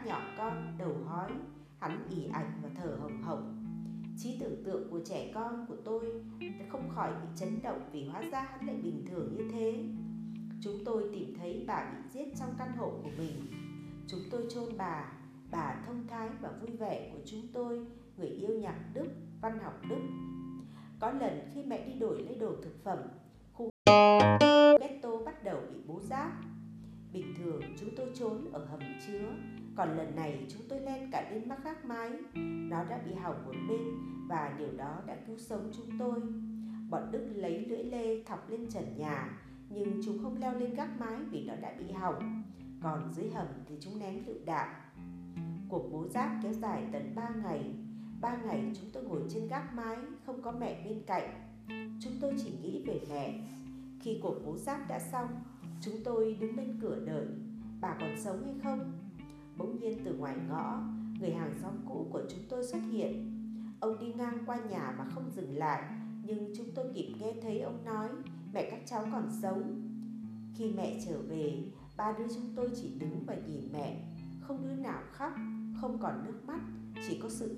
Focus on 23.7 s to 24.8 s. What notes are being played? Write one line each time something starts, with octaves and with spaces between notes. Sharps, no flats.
G#3
G#2
D4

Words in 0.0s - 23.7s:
nhỏ con đầu hói. Hắn ỉ ảnh và thở hồng hồng trí tưởng tượng của trẻ con của tôi không khỏi bị chấn động vì hóa ra hắn lại bình thường như thế. Chúng tôi tìm thấy bà bị giết trong căn hộ của mình. Chúng tôi chôn bà. Bà thông thái và vui vẻ của chúng tôi, người yêu nhạc Đức, văn học Đức. Có lần khi mẹ đi đổi lấy đồ thực phẩm, khu